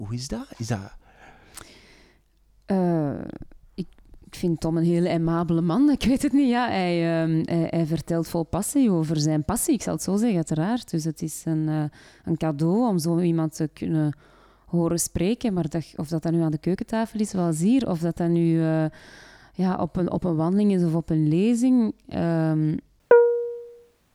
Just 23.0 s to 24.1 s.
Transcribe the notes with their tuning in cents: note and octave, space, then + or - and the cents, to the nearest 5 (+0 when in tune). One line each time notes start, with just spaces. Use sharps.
A#4 +35